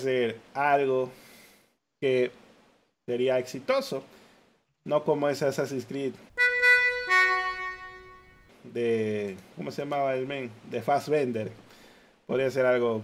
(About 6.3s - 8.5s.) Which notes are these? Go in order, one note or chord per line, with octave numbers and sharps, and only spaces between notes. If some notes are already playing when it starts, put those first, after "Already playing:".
B4
B4
F#4